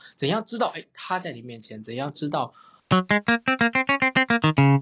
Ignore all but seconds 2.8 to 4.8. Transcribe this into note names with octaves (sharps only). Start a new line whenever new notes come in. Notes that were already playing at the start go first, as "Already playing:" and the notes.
F#3
G#3
A#3
C4
A#3
C4
C#4
C4
C4
A#3
D#3
C#3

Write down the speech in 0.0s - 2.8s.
怎样知道哎他在你面前？怎样知道